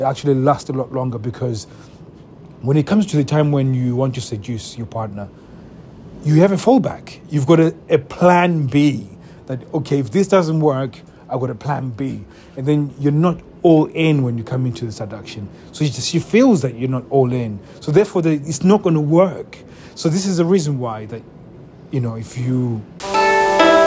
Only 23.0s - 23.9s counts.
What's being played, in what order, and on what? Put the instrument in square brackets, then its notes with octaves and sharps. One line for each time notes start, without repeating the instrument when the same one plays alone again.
[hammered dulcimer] G3
[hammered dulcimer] A3 [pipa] A4
[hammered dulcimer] F3 G3
[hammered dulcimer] E3 [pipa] E4